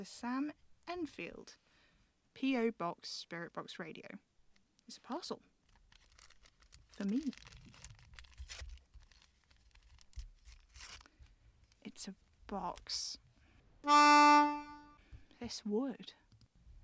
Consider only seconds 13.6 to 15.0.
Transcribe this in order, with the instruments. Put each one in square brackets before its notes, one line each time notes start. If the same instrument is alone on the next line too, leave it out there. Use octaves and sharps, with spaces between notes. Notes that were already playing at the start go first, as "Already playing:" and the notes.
[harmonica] D4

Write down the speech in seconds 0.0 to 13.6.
Sam Enfield. P.O. Box, Spirit Box Radio. It's a parcel. For me. It's a box.